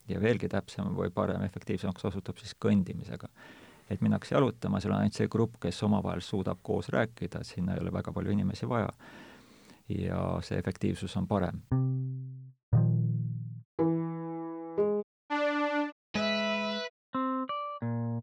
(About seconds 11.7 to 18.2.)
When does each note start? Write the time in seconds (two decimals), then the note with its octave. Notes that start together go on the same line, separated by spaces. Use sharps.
11.72 C3
12.73 A#2 D#3 F3
13.79 E3
14.78 G#3
15.30 D4
16.15 G#3 B4 E5
17.15 C4
17.49 D5
17.82 A#2